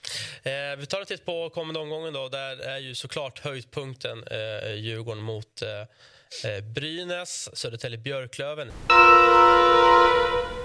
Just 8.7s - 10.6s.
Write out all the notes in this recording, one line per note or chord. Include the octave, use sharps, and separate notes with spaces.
F4 A#4 B4 E6